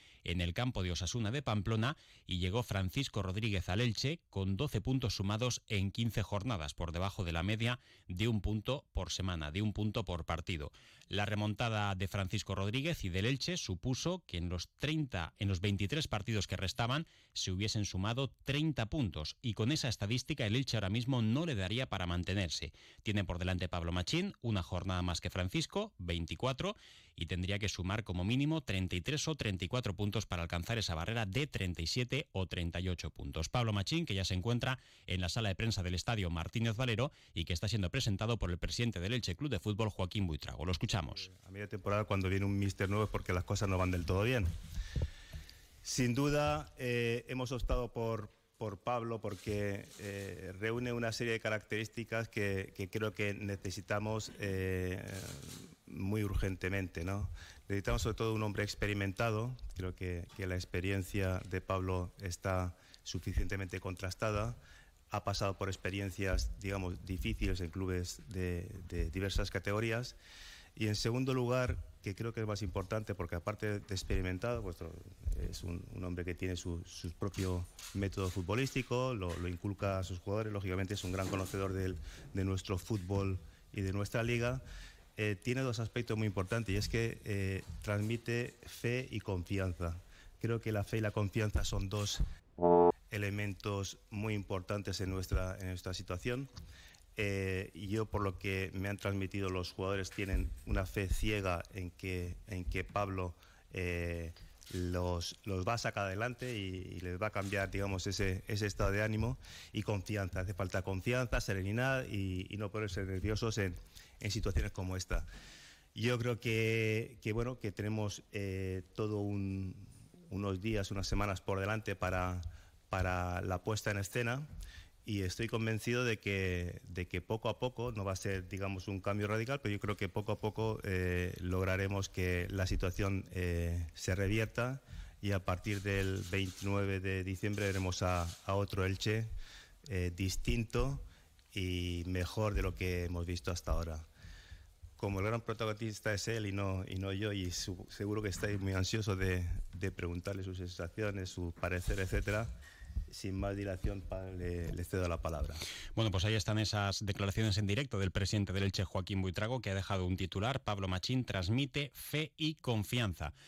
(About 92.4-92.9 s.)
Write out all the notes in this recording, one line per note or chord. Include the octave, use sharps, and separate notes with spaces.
F2